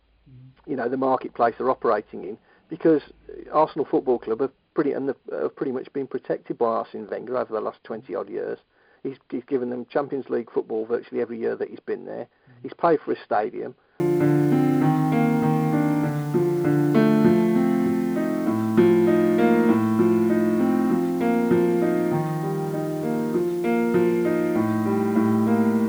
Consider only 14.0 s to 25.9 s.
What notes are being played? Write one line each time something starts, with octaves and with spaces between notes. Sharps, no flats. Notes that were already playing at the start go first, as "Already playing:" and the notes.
Already playing: D3 F3
D3
C4
D#3
A#3
D#3
D4
D3
F3
D3
A3
F3
C4
F3
D#4
A2
F3
D#4
A#3
A2
F3
D#4
C4
F3
A#3
F3
D#4
D#3
G3
D#4
A#3
F3
A#3
F3
D#4
A2
G3
A2
A#3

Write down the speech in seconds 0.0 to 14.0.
mm. you know the marketplace they're operating in because Arsenal Football Club have pretty and have pretty much been protected by Arsene Wenger over the last 20 odd years. He's, he's given them Champions League football virtually every year that he's been there. Mm-hmm. He's paid for a stadium.